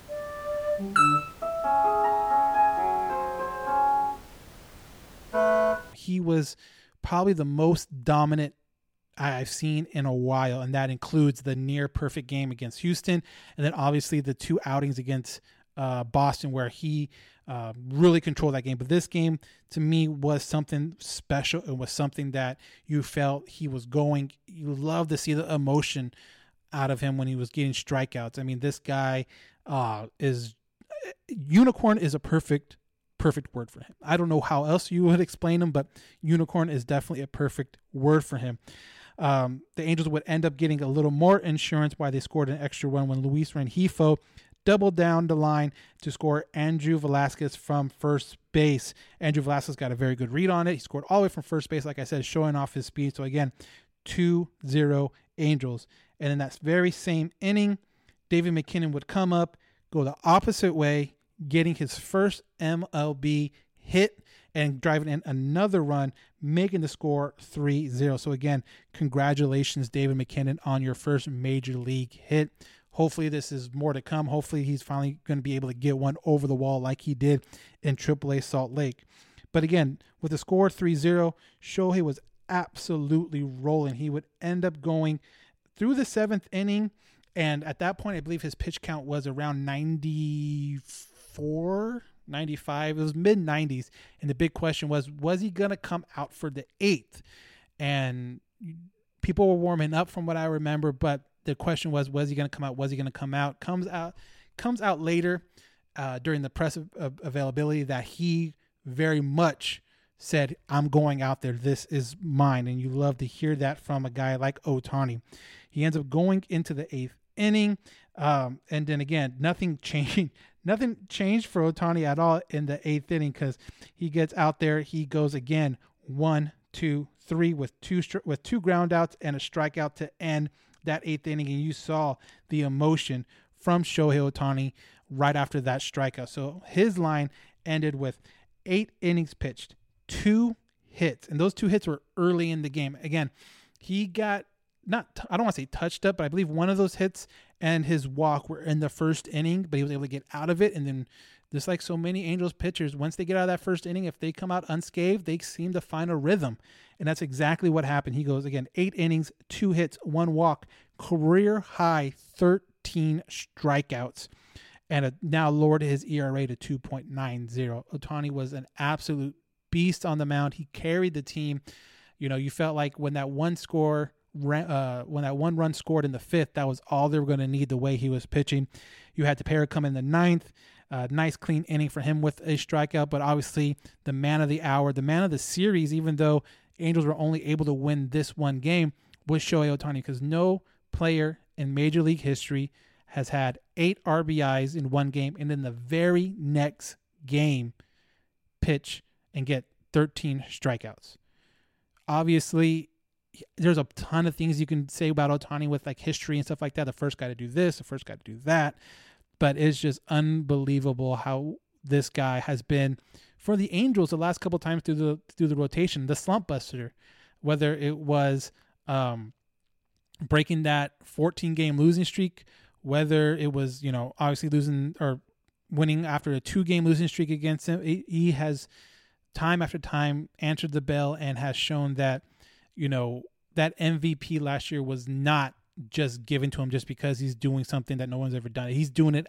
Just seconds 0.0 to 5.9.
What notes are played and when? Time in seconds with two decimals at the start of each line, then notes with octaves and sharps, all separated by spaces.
0.09 D5
0.78 G3
0.96 D3 E6
1.42 E5
1.64 C#4
1.84 G#4
2.04 A#5
2.30 C#4
2.54 G#5
2.77 F#3
3.09 C5
3.39 C5
3.66 C#4
5.33 A3 B4